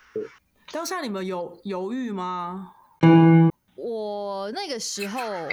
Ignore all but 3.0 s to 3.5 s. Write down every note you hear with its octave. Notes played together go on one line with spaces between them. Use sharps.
E3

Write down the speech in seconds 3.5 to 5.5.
我那个时候